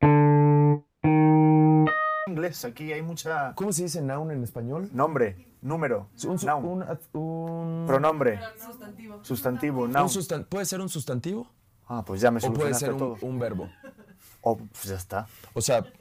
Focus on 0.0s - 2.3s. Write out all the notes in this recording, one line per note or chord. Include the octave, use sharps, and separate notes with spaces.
D3
D#3
D#5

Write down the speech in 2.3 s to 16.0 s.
inglés, aquí hay mucha. ¿Cómo se dice noun en español? Nombre, número, Un, su- noun, un, un- pronombre, Sustantivo. sustantivo, un noun. sustan- ¿Puede ser un sustantivo? Ah, pues ya me ¿O puede ser un, todo. un verbo? Oh, pues ya está. O sea,